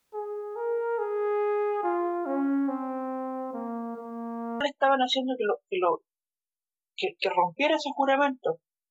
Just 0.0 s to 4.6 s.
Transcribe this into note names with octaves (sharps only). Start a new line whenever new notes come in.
G#4
A#4
G#4
F4
C#4
C4
A#3
A#3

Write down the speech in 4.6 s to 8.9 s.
le estaban haciendo que lo, que lo, que, rompiera ese juramento.